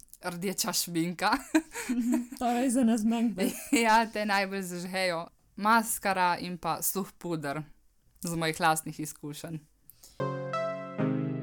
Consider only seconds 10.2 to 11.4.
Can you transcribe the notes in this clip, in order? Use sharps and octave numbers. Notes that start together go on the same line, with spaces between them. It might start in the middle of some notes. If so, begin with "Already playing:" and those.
Already playing: C#3 F#3 C5
E5
C3 D#3 G#3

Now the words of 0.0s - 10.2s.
Rdeča šminka. Torej za nas manjka. ja, te najbolj zažhejo. Maskara in pa suh puder, z mojih lastnih izkušenj.